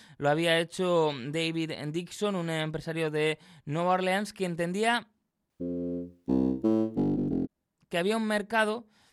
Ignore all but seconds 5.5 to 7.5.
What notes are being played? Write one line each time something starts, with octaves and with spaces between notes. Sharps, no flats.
F2
C2
A2
G1
G1
F1